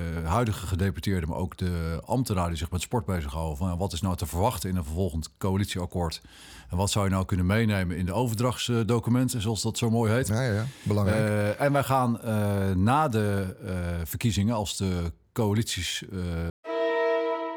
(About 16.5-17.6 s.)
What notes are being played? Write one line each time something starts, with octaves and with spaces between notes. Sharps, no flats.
E4 A#4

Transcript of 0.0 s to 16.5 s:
huidige gedeputeerden, maar ook de ambtenaren die zich met sport bezighouden. Van wat is nou te verwachten in een vervolgend coalitieakkoord? En wat zou je nou kunnen meenemen in de overdrachtsdocumenten, zoals dat zo mooi heet? Ja, ja, belangrijk. Uh, en wij gaan na de verkiezingen, als de coalities